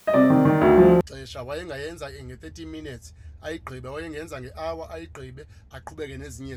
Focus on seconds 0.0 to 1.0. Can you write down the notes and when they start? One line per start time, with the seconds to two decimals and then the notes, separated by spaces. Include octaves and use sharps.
0.07 D#5
0.14 C3 D5
0.30 D#3
0.45 D#3
0.61 D2
0.78 F3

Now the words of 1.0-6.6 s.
xesha. Wayengayenza nge-30 minutes ayigqibe wayengenza nge-hour ayigqibe aqhubeke nezinye